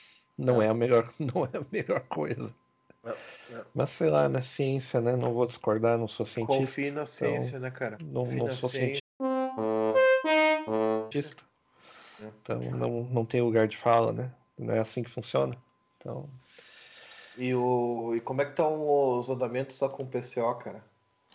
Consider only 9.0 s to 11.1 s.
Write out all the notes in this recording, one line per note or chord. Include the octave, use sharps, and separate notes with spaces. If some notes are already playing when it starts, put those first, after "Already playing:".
C4
A2
C5
D#4
A2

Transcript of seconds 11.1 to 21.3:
cientista. É. Então não, não tem lugar de fala, né? Não é assim que funciona. Então. E, o, e como é que estão os andamentos lá com o PCO, cara?